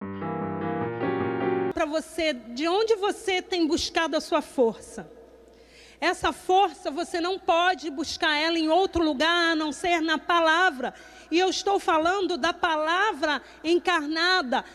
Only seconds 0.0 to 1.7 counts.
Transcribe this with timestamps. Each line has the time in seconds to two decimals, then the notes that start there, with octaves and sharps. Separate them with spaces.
0.01 G2
0.21 E3 A#3
0.41 G2
0.61 E3 A#3
0.81 A#2
1.01 F#3 C#4 G4
1.20 A#2
1.40 F#3 C#4 G4